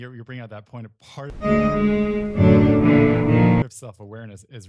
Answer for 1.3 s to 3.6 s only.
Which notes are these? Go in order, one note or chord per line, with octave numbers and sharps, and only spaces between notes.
D2 G#3 D#5
G#3
F#2 A2 D3 D4
A#2 D3 E3 A#3
A#2 D#3 F3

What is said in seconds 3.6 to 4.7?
of self awareness is